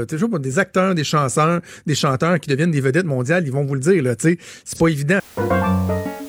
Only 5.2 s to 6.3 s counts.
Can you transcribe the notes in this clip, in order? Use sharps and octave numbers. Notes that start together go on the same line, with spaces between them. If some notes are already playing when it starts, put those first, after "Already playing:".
G#2 C#4 F4 A#4 B4
F#2 C4 E4 C5 F5 C#6
F#2 G#5 A5 D6
A4 D#5
C#4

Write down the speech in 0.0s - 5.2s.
Tu sais, des acteurs, des chanteurs, des chanteurs qui deviennent des vedettes mondiales, ils vont vous le dire, là. Tu sais, c'est pas évident.